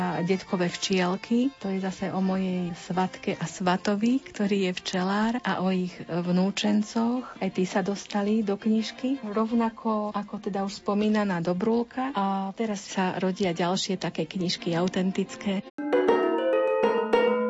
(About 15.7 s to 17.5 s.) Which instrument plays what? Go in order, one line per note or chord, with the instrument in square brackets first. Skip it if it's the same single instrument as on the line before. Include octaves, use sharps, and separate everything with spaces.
[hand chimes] D4
[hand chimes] F#4 [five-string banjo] B4
[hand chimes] A#3 [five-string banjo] A#4
[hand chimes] E4
C5
A4
A4
[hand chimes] A3 [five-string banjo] A#4
[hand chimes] A3
[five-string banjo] A#4 [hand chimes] B4
[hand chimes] A3